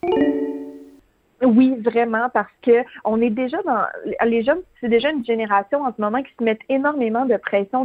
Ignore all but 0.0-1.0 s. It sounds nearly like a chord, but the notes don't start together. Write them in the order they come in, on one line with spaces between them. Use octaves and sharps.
F4 F#4 A4 C#4 D4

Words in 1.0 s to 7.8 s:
Oui, vraiment, parce que on est déjà dans les jeunes, c'est déjà une génération en ce moment qui se met énormément de pression